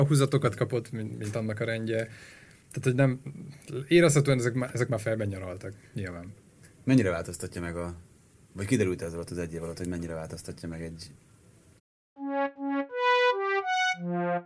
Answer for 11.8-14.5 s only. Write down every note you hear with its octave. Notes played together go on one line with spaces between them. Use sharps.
C#4
C#4
B4
G4
F#5
F3